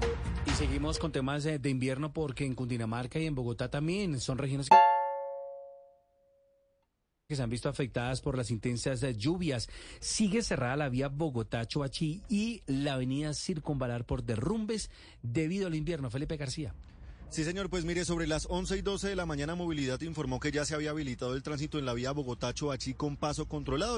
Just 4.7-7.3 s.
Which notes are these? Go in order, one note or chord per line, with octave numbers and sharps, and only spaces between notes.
C#5 F5 A5